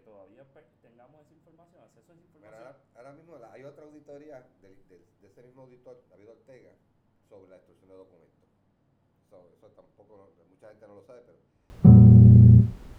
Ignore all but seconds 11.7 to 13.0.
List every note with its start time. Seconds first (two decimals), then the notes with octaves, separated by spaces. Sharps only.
11.85 F2 A#2 F#3 G3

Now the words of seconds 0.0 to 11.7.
todavía pues, tengamos esa información, acceso a esa información. ahora, ahora mismo la- hay otra auditoría del- del- de, ese mismo auditor, David Ortega, sobre la destrucción de documentos. Eso, eso tampoco, mucha gente no lo sabe, pero